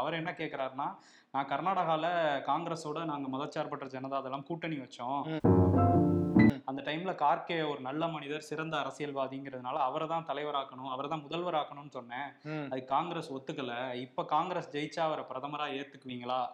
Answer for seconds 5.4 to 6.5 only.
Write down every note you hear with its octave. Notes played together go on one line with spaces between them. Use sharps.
G#1 F#2 F3 F#3
G1 C4 F5 E6
D3 F3
E2 A2 D3 B6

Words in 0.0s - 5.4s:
அவர் என்ன கேட்குறாருன்னா நான் கர்நாடகாவில் காங்கிரஸோட நாங்கள் மதச்சார்பற்ற ஜனதா அதெல்லாம் கூட்டணி வச்சோம்.